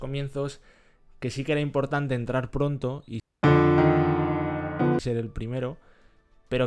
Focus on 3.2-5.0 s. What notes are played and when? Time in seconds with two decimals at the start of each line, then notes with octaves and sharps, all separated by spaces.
3.43 F2 D3 F3 D4
3.78 D#3 D#4
4.79 D3 F3 B3